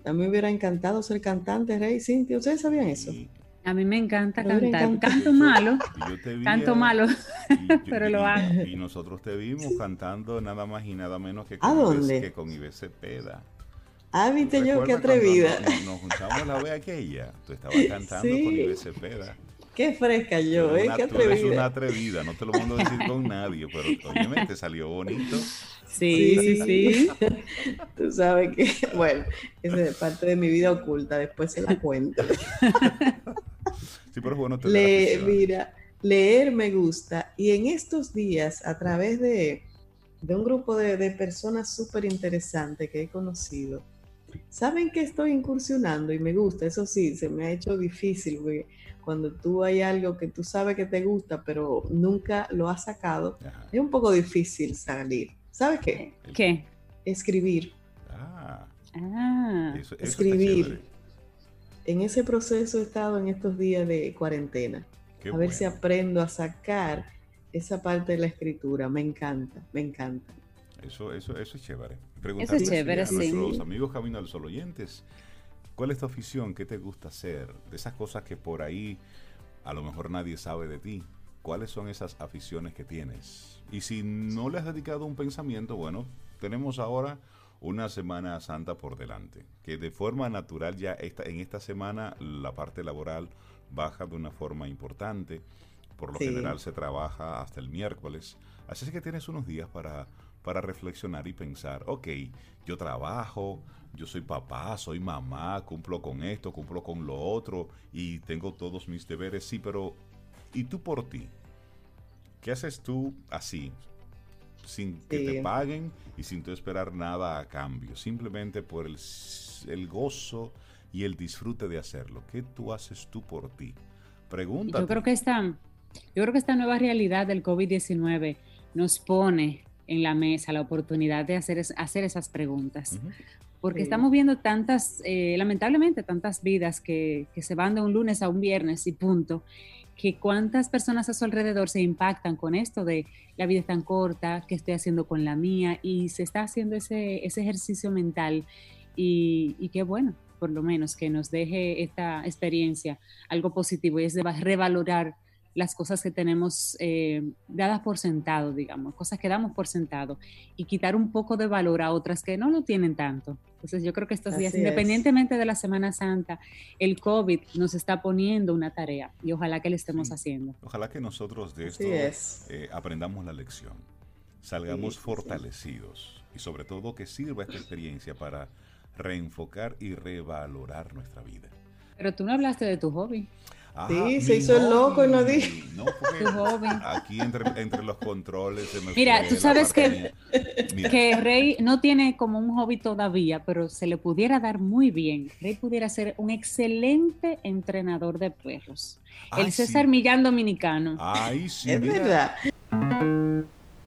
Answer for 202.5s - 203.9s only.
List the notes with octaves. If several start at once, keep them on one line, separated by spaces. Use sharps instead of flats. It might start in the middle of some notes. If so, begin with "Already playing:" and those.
A2
C#3
B3
D#3